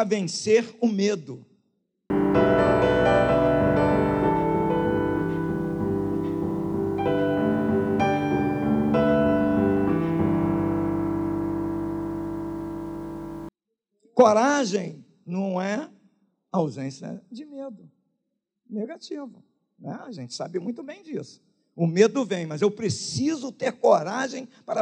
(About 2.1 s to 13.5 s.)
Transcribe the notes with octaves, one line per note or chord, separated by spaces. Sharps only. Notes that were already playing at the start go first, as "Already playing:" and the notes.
Already playing: G1 G2 E3 A4 D5
B1 B4 E5
A4 D5
B1
B4 E5
B2
D5 G5
D3 B4 E5
G1
B4
A4 D5
G2
E3 A4
G1
B4
G2
E3
G1
G2
E3
G1
G2
G5
D3 B4 E5
A1
G2
D3 D5 G5
E1
D2
D3 B4 E5
G1
G2
E3
G1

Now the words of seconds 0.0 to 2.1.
vencer o medo.